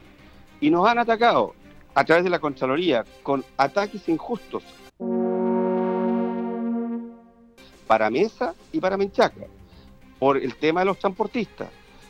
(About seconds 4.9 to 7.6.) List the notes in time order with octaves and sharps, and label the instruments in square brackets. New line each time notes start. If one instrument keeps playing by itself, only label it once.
[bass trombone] F#3 [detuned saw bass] A#3